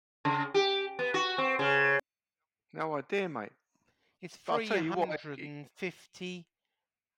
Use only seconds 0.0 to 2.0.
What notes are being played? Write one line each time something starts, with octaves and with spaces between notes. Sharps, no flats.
C#3
G4
B3
F#4
C4
C#3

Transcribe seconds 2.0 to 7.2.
No idea, mate. It's But I'll three tell you what, hundred and fifty